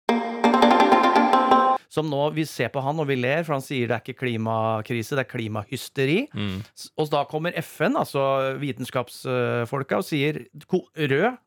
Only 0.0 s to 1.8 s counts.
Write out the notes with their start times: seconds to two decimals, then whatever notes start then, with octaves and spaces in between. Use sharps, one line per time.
0.09 A#3
0.44 A#3 D4
0.54 C4
0.62 A#3 D4
0.71 C4 F4
0.80 D4 G4
0.92 C4 F4
1.03 C4 F4
1.16 A#3 D4
1.33 C4
1.51 C4